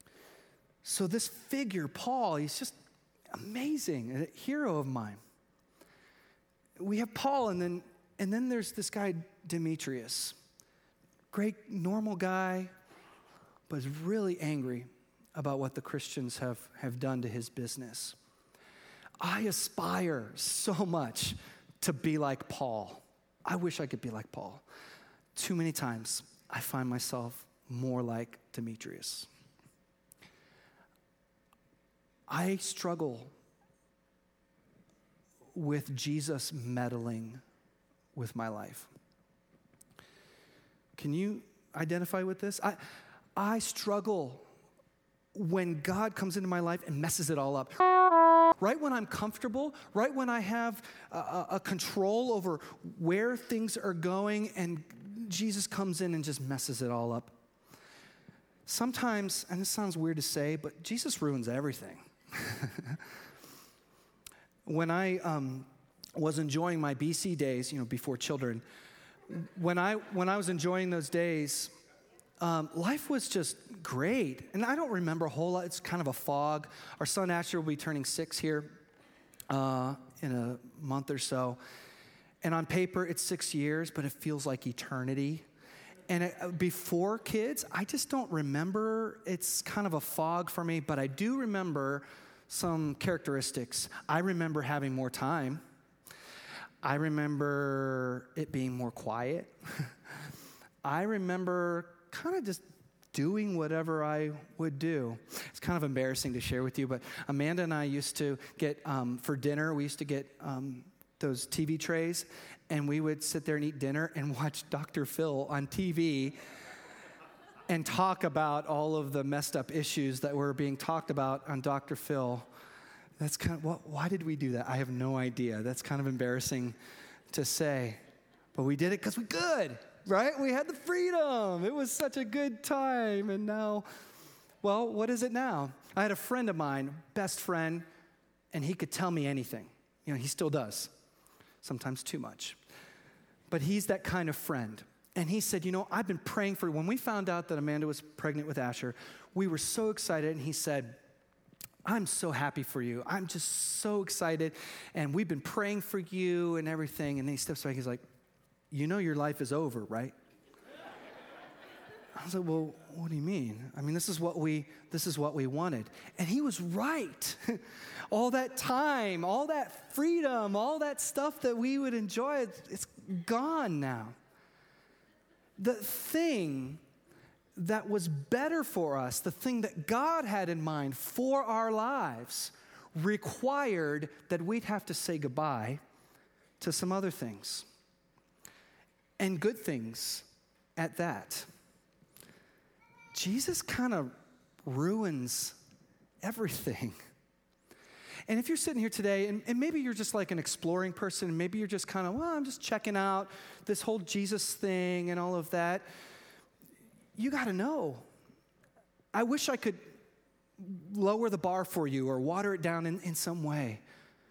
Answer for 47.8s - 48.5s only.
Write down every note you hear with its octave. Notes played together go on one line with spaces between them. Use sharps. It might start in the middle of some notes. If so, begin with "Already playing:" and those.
Already playing: F#4
E4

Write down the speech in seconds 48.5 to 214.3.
Right when I'm comfortable, right when I have a, a, control over where things are going, and Jesus comes in and just messes it all up. Sometimes, and this sounds weird to say, but Jesus ruins everything. when I um, was enjoying my BC days, you know, before children, when I, when I was enjoying those days, um, life was just great. And I don't remember a whole lot. It's kind of a fog. Our son Asher will be turning six here uh, in a month or so. And on paper, it's six years, but it feels like eternity. And it, uh, before kids, I just don't remember. It's kind of a fog for me, but I do remember some characteristics. I remember having more time. I remember it being more quiet. I remember kind of just doing whatever I would do. It's kind of embarrassing to share with you, but Amanda and I used to get, um, for dinner, we used to get um, those TV trays, and we would sit there and eat dinner and watch Dr. Phil on TV and talk about all of the messed up issues that were being talked about on Dr. Phil. That's kind of, what, why did we do that? I have no idea. That's kind of embarrassing to say. But we did it because we could right? We had the freedom. It was such a good time. And now, well, what is it now? I had a friend of mine, best friend, and he could tell me anything. You know, he still does, sometimes too much. But he's that kind of friend. And he said, You know, I've been praying for. When we found out that Amanda was pregnant with Asher, we were so excited. And he said, I'm so happy for you. I'm just so excited. And we've been praying for you and everything. And he steps back. He's like, you know your life is over, right? I was like, well, what do you mean? I mean, this is what we this is what we wanted. And he was right. all that time, all that freedom, all that stuff that we would enjoy, it's gone now. The thing that was better for us, the thing that God had in mind for our lives, required that we'd have to say goodbye to some other things and good things at that. Jesus kind of ruins everything. And if you're sitting here today, and, and, maybe you're just like an exploring person, and maybe you're just kind of, well, I'm just checking out this whole Jesus thing and all of that, you got to know. I wish I could lower the bar for you or water it down in, in some way.